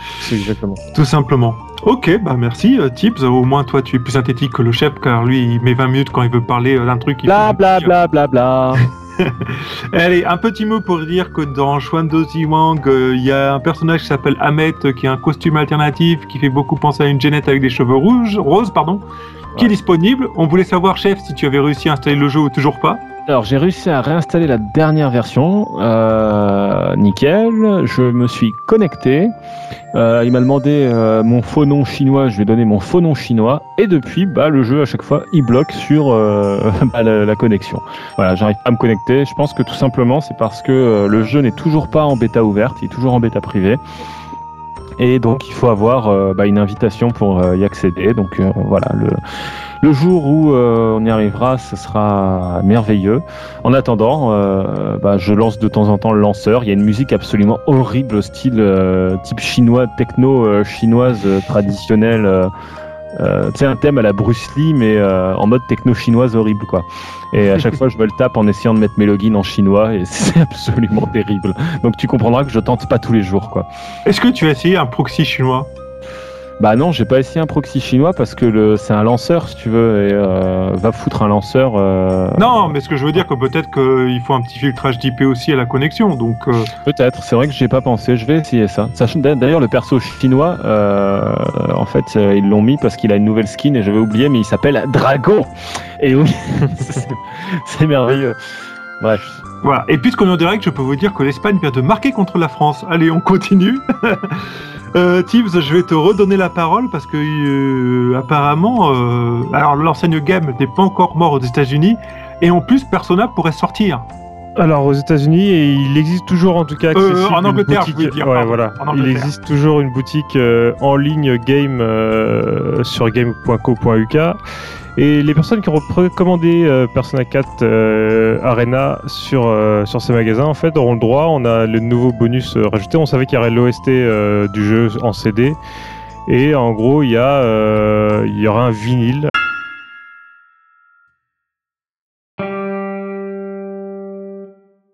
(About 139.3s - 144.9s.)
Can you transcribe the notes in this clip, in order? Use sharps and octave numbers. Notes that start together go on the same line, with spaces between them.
E6 F6 G#6 C7 E7 F7
G3 G4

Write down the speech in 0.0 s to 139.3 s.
C'est exactement. Tout simplement. Ok, bah merci euh, Tips. Au moins toi tu es plus synthétique que le chef car lui il met 20 minutes quand il veut parler d'un truc. il Bla bla un bla bla bla. Allez, un petit mot pour dire que dans Shwando Ziwang, euh, il y a un personnage qui s'appelle Ahmet euh, qui a un costume alternatif qui fait beaucoup penser à une Jeannette avec des cheveux rouges, roses, pardon, qui est disponible. On voulait savoir chef si tu avais réussi à installer le jeu ou toujours pas. Alors j'ai réussi à réinstaller la dernière version, euh, nickel. Je me suis connecté. Euh, il m'a demandé euh, mon faux nom chinois, je lui ai donné mon faux nom chinois. Et depuis, bah, le jeu à chaque fois, il bloque sur euh, bah, la, connexion. Voilà, j'arrive pas à me connecter. Je pense que tout simplement c'est parce que le jeu n'est toujours pas en bêta ouverte, il est toujours en bêta privée. Et donc il faut avoir euh, bah, une invitation pour euh, y accéder. Donc euh, voilà, le, le jour où on y arrivera, ce sera merveilleux. En attendant, bah, je lance de temps en temps le lanceur. Il y a une musique absolument horrible, style type chinois, techno chinoise traditionnelle. Euh, tu sais, un thème à la Bruce Lee, mais euh, en mode techno chinoise horrible, quoi. Et à chaque fois, je me le tape en essayant de mettre mes logins en chinois, et c'est absolument terrible. Donc tu comprendras que je tente pas tous les jours, quoi. Est-ce que tu as essayé un proxy chinois? Bah non, j'ai pas essayé un proxy chinois parce que le, c'est un lanceur, si tu veux, et euh, va foutre un lanceur. euh, Non, mais ce que je veux dire, que peut-être qu'il faut un petit filtrage d'IP aussi à la connexion. Donc, euh, Peut-être, c'est vrai que j'ai pas pensé, je vais essayer ça. Sachant d'ailleurs le perso chinois, euh, en fait, euh, ils l'ont mis parce qu'il a une nouvelle skin et j'avais oublié, mais il s'appelle Dragon. Et oui, c'est- c'est merveilleux. Bref, voilà. Et puisqu'on est en direct, je peux vous dire que l'Espagne vient de marquer contre la France. Allez, on continue. Euh, Tibbs, je vais te redonner la parole parce que euh, apparemment, euh, alors l'enseigne game n'est pas encore mort aux États-Unis et en plus Persona pourrait sortir. Alors aux États-Unis, et il existe toujours en tout cas accessible Euh, en Angleterre, boutique- dire, Ouais, pardon, voilà. en Il existe toujours une boutique euh, en ligne game euh, sur game.co.uk. Et les personnes qui ont précommandé euh, Persona 4 euh, Arena sur, euh, sur ces magasins, en fait, auront le droit. On a le nouveau bonus euh, rajouté. On savait qu'il y aurait l'OST euh, du jeu en CD. Et en gros, il y, a, euh, il y aura un vinyle.